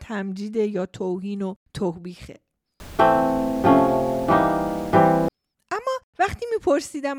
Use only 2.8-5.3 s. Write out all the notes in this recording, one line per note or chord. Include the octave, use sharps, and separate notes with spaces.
E3 A3 C4
C3 F3 A3 C#4
E3 G3 A#3 D#4
E3 G3 C4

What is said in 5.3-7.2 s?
اما وقتی میپرسیدم